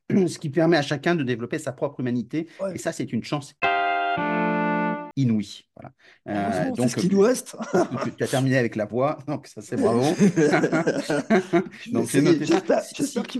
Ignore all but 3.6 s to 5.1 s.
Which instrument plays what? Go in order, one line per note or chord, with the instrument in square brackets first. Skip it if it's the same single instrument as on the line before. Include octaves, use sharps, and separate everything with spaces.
[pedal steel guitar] D#4 G4 C5 [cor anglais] F5
[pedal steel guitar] F3 A3 [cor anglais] D4